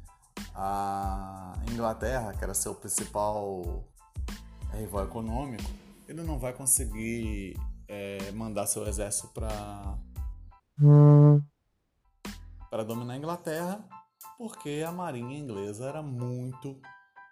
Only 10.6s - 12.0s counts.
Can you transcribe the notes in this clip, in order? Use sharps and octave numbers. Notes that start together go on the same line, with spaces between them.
D3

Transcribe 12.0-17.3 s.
para dominar a Inglaterra, porque a marinha inglesa era muito